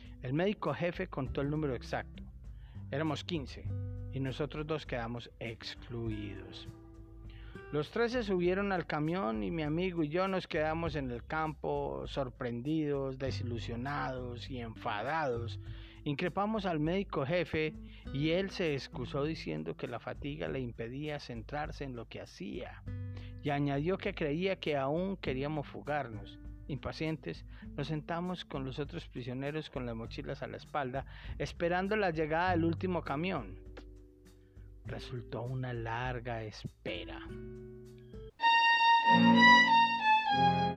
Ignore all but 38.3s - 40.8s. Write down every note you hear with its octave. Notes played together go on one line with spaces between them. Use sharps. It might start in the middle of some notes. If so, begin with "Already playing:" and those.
A#5
A#2 F3 A#3 C#4 A#5
B5
A#5
A5
F2 C3 F3 G#3 G#5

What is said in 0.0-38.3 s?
El médico jefe contó el número exacto. Éramos 15 y nosotros dos quedamos excluidos. Los tres se subieron al camión y mi amigo y yo nos quedamos en el campo sorprendidos, desilusionados y enfadados. Increpamos al médico jefe y él se excusó diciendo que la fatiga le impedía centrarse en lo que hacía y añadió que creía que aún queríamos fugarnos. Impacientes, nos sentamos con los otros prisioneros con las mochilas a la espalda, esperando la llegada del último camión. Resultó una larga espera.